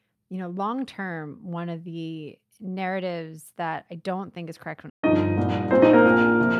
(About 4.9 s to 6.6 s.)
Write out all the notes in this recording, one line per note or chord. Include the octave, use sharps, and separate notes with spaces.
G1 G2 F3 D#4 D#5
C2 A#2 F3
A#1 A#2 F3 C4 C5
D#4 D#5
A#3 A#4
A#1 A#2 F3
C3 F3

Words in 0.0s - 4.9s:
you know, long term, one of the narratives that I don't think is correct when